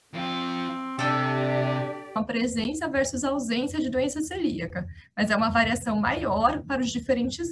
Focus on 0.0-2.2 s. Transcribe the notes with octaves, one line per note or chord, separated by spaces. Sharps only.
F2 C4 F4
C3 D4 G4 A4 D5 G5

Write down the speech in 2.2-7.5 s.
à presença versus ausência de doença celíaca, mas é uma variação maior para os diferentes